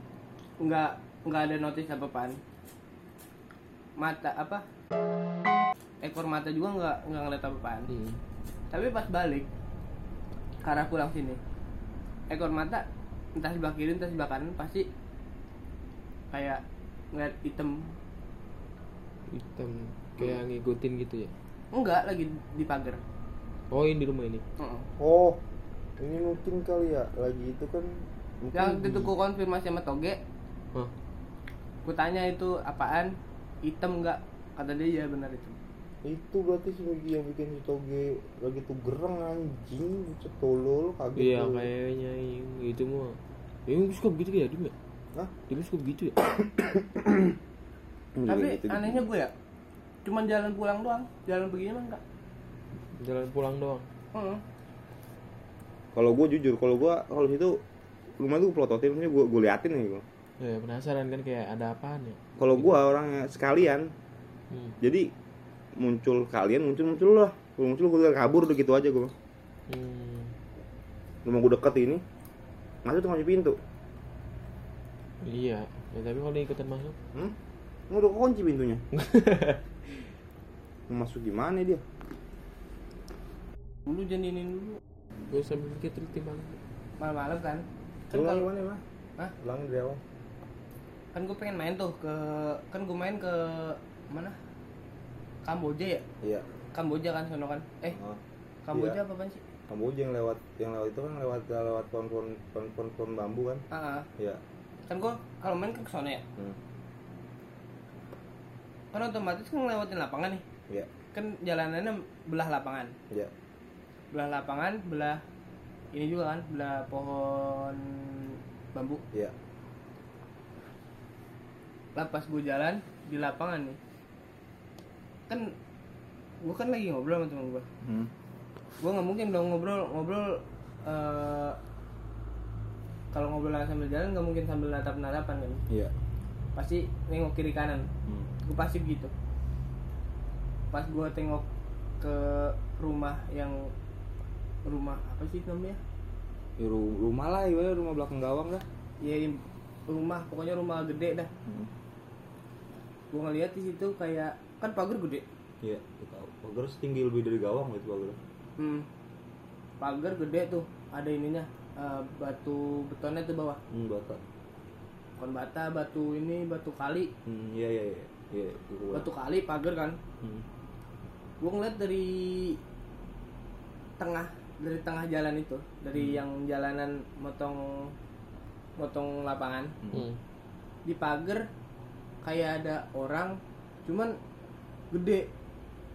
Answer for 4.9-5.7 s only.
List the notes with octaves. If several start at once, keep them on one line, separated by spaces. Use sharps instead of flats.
F3 G#4 D5 E5
G#3 F#5 C6 B6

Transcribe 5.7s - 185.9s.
ekor mata juga nggak nggak ngeliat apa-apaan Mm. tapi pas balik karena pulang sini ekor mata entah sebelah kiri entah sebelah kanan pasti kayak ngeliat hitam. Hitam kayak ngikutin gitu ya? Enggak lagi di pagar. Oh ini di rumah ini? Heeh. Oh, ini mungkin kali ya? Lagi itu kan mungkin yang itu di- gue konfirmasi sama toge. Hah? gue tanya itu apaan? Hitam enggak? Kata dia ya benar itu itu berarti sebagai yang bikin si toge lagi tuh gereng anjing cetolol kaget iya tuh. kayaknya yang itu mah yang suka begitu ya dia nggak? Hah? dia suka begitu ya tapi gitu, gitu. anehnya gue ya cuman jalan pulang doang jalan begini mah enggak jalan pulang doang Heeh. kalau gue jujur kalau gue kalau situ rumah tuh pelototin maksudnya gue gue liatin nih gue ya penasaran kan kayak ada apaan ya kalau gue orangnya sekalian hmm. jadi muncul kalian muncul muncul lah. Kalau muncul gue kabur udah gitu aja gue Hmm. rumah gue deket ini. Masuk tuh ngasih pintu. Iya. Ya tapi kalau ikutan masuk hmm? Nggak udah kunci pintunya. Mau masuk gimana dia? Dulu janinin dulu. Gue sambil mikir teliti malam malam-malam kan? Kan ulang kalau gimana mah Hah? ulangin dari awal. Kan gue pengen main tuh ke kan gue main ke mana Kamboja ya? Iya. Kamboja kan sono kan? Eh oh. Kamboja Iya. apa sih? Kamboja yang lewat yang lewat itu kan lewat lewat pohon-pohon pohon-pohon pohon bambu kan? Ah. iya. Kan gue kalau main ke sono ya? Hmm. kan otomatis kan ngelewatin lapangan nih? Iya. Kan jalanannya belah lapangan. Iya. Belah lapangan belah ini juga kan belah pohon bambu. Iya. Lah pas gue jalan di lapangan nih kan gue kan lagi ngobrol sama temen gue hmm. gue nggak mungkin dong ngobrol ngobrol eh, kalau ngobrol sambil jalan nggak mungkin sambil natap natapan kan. Iya. Pasti nengok kiri kanan. Hmm. gue pasti gitu pas gue tengok ke rumah yang rumah apa sih namanya? Ya, ru- rumah lah ya rumah belakang gawang dah. Ya rumah pokoknya rumah gede dah. Hmm. gue ngeliat di situ kayak kan pagar gede. Iya pagar setinggi lebih dari gawang itu pagar. Hmm. pagar gede tuh ada ininya eh, batu betonnya tuh bawah. Hmm bata. Bukan bata batu ini batu kali. Hmm iya iya iya. Iya batu kali pagar kan. Hmm. gue ngeliat dari tengah dari tengah jalan itu dari yang jalanan motong motong lapangan. Hmm. di pagar kayak ada orang cuman gede.